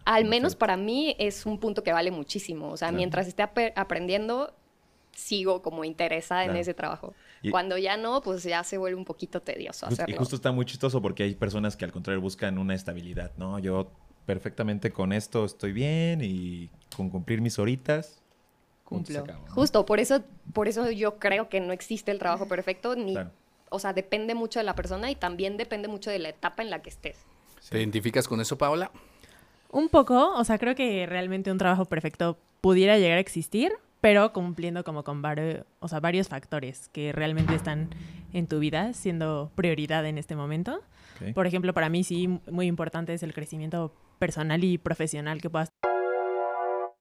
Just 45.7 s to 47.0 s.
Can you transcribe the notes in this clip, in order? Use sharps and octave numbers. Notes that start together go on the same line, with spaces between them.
F#4 B4 D5 F5 G#5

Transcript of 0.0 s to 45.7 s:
Al menos para mí es un punto que vale muchísimo, o sea, mientras esté aprendiendo, sigo como interesada en ese trabajo. Cuando ya no, pues ya se vuelve un poquito tedioso hacerlo. Y justo está muy chistoso porque hay personas que al contrario buscan una estabilidad, ¿no? Yo perfectamente con esto estoy bien y con cumplir mis horitas. Cumplo. Justo, por eso, por eso yo creo que no existe el trabajo perfecto, ni, o sea, depende mucho de la persona y también depende mucho de la etapa en la que estés. ¿Te identificas con eso, Paola? Un poco, o sea, creo que realmente un trabajo perfecto pudiera llegar a existir, pero cumpliendo como con varios, o sea, varios factores que realmente están en tu vida siendo prioridad en este momento. Por ejemplo, para mí sí muy importante es el crecimiento personal y profesional que puedas